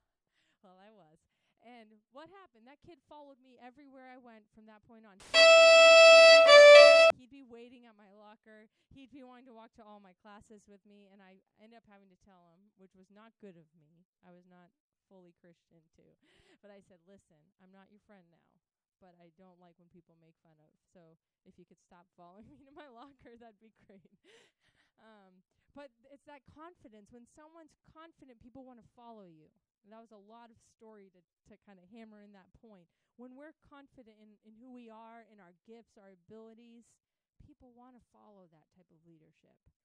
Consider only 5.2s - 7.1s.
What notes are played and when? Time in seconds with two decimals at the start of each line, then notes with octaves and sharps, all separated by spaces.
5.34 E5
6.47 D5
6.75 E5